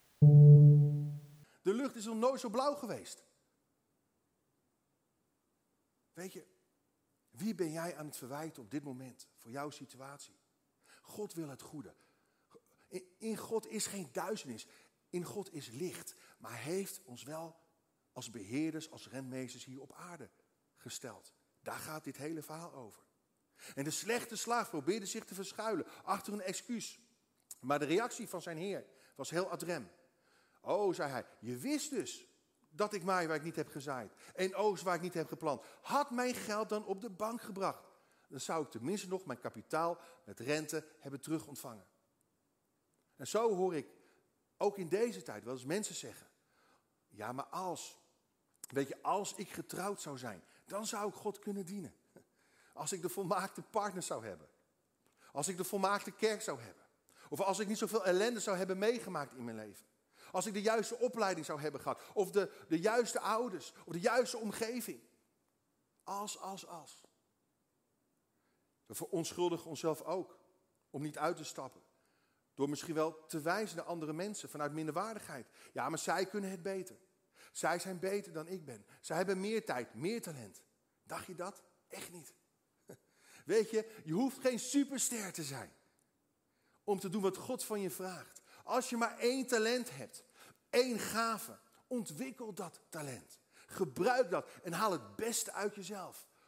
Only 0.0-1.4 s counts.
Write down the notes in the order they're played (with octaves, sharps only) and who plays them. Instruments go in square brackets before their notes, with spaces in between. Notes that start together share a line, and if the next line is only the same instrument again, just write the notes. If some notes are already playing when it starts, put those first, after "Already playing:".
[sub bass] D3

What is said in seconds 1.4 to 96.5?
De lucht is nog nooit zo blauw geweest. Weet je, wie ben jij aan het verwijten op dit moment voor jouw situatie? God wil het goede. In God is geen duisternis. In God is licht. Maar heeft ons wel als beheerders, als renmeesters hier op aarde gesteld. Daar gaat dit hele verhaal over. En de slechte slaaf probeerde zich te verschuilen achter een excuus. Maar de reactie van zijn heer was heel adrem. Oh, zei hij, je wist dus dat ik maai waar ik niet heb gezaaid. En oogst waar ik niet heb geplant. Had mijn geld dan op de bank gebracht. Dan zou ik tenminste nog mijn kapitaal met rente hebben terugontvangen. En zo hoor ik ook in deze tijd wel eens mensen zeggen. Ja, maar als, weet je, als ik getrouwd zou zijn, dan zou ik God kunnen dienen. Als ik de volmaakte partner zou hebben. Als ik de volmaakte kerk zou hebben. Of als ik niet zoveel ellende zou hebben meegemaakt in mijn leven. Als ik de juiste opleiding zou hebben gehad. Of de, de juiste ouders. Of de juiste omgeving. Als, als, als. We verontschuldigen onszelf ook. Om niet uit te stappen. Door misschien wel te wijzen naar andere mensen vanuit minderwaardigheid. Ja, maar zij kunnen het beter. Zij zijn beter dan ik ben. Zij hebben meer tijd, meer talent. Dacht je dat? Echt niet. Weet je, je hoeft geen superster te zijn. Om te doen wat God van je vraagt. Als je maar één talent hebt, één gave, ontwikkel dat talent. Gebruik dat en haal het beste uit jezelf.